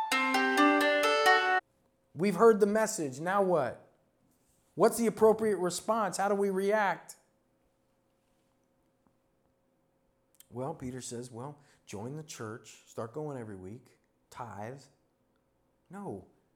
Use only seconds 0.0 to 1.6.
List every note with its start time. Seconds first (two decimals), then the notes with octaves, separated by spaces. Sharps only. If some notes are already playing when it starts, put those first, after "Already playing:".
Already playing: A5
0.12 C4
0.34 G4
0.57 D4
0.81 D4
1.03 A4
1.26 F#4